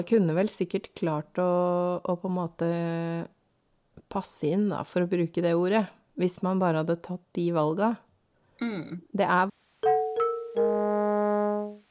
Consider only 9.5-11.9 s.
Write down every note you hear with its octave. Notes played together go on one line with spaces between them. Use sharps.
A4 F#5
A#4 E6
G#3 A#4